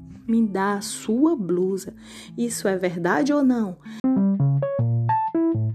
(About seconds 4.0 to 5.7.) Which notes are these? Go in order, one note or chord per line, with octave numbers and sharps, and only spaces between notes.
C4
G3
C#3
C#5
A#2
A5
E4
A2